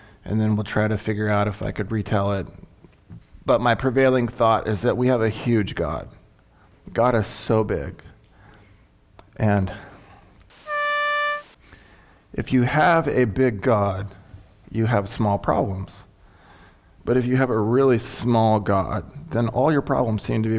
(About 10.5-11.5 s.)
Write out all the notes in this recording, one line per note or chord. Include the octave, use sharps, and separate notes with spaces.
D5